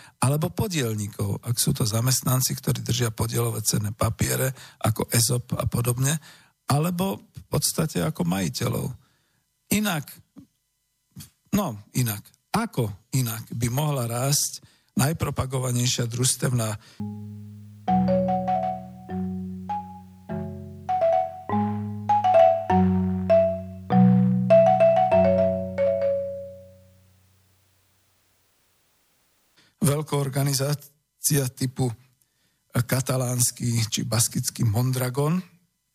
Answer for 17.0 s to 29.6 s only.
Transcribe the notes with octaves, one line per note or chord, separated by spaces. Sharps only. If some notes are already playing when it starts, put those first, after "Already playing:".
Already playing: G#2 G#3
E2 B2 F#3 F#5
C#5
F#5
F#5
E5
F#5
F#2 F#3
G#5
F#2 C#3 E3 G#3
F#5
E5
F#5
G#2 G#3
G#5
F#5
E5
F#5
F#2 F#3 F#5
E5
B2 F#3
E5
F#5
E5
F#5
F#2 F#3 E5
C#5
E5
C#5
E5
C#5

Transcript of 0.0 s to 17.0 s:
alebo podielníkov, ak sú to zamestnanci, ktorí držia podielové cenné papiere, ako ESOP a podobne, alebo v podstate ako majiteľov. Inak, no inak, ako inak by mohla rásť najpropagovanejšia družstevná